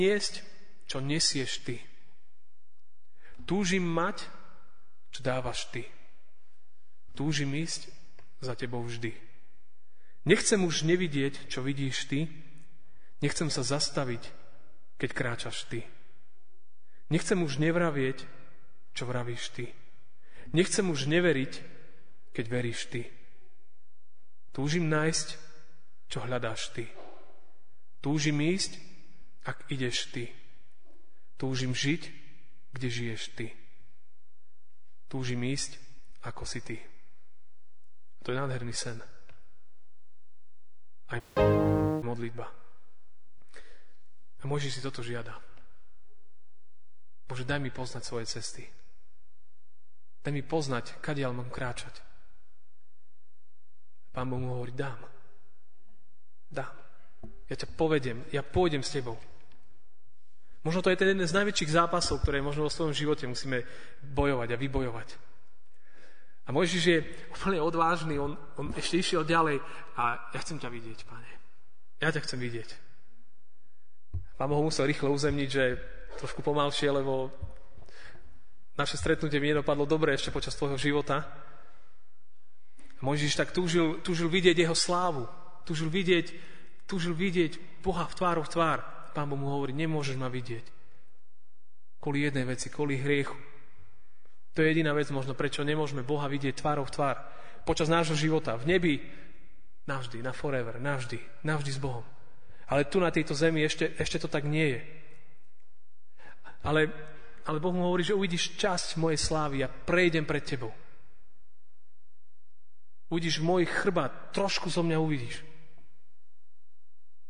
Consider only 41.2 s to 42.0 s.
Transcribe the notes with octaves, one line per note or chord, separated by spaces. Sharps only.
G#1 G2 D#3 D#4 G#4 C5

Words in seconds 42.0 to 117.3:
modlitba. A Mojžiš si toto žiada. Bože, daj mi poznať svoje cesty. Daj mi poznať, kadiaľ mám kráčať. Pán Boh mu hovorí, dám. Dám. Ja ťa povedem, ja pôjdem s tebou. Možno to je ten jeden z najväčších zápasov, ktoré možno vo svojom živote musíme bojovať a vybojovať. A Mojžiš je úplne odvážny, on, on ešte išiel ďalej a ja chcem ťa vidieť, pane. Ja ťa chcem vidieť. Pán ho musel rýchlo uzemniť, že trošku pomalšie, lebo naše stretnutie mi nedopadlo dobre ešte počas tvojho života. A Mojžiš tak túžil, túžil vidieť jeho slávu. Túžil vidieť, túžil vidieť Boha v tváru v tvár. Pán Boh mu hovorí, nemôžeš ma vidieť. Kvôli jednej veci, kvôli hriechu. To je jediná vec možno, prečo nemôžeme Boha vidieť tvárov tvár. Počas nášho života, v nebi, navždy, na forever, navždy, navždy s Bohom. Ale tu na tejto zemi ešte, ešte to tak nie je. Ale, ale Boh mu hovorí, že uvidíš časť mojej slávy a prejdem pred tebou. Uvidíš môj chrbát, trošku zo mňa uvidíš.